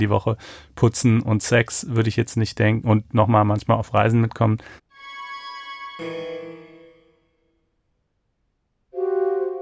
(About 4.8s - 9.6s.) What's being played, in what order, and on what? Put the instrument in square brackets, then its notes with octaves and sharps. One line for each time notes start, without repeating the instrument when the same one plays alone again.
[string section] B5 C#6 G#6
[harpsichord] D#3 E3
[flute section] F#4 G4 C5 F5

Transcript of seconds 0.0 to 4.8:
die Woche putzen und Sex würde ich jetzt nicht denken und nochmal manchmal auf Reisen mitkommen